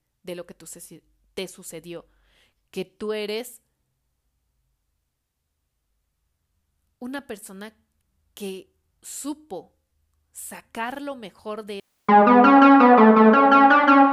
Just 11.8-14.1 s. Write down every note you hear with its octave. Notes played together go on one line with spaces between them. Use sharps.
G#3
B3
C#4
C#4
B3
A3
A3
C#4
C#4
D4
C#4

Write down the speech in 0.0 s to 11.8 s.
de lo que te sucedió, que tú eres una persona que supo sacar lo mejor de